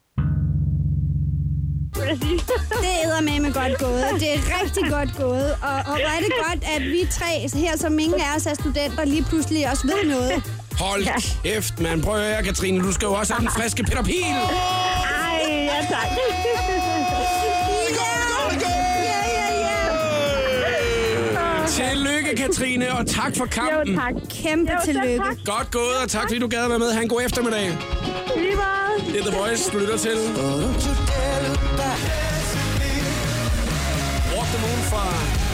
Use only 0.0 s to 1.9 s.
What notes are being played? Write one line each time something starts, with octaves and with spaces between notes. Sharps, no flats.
C#2 F#2 D#3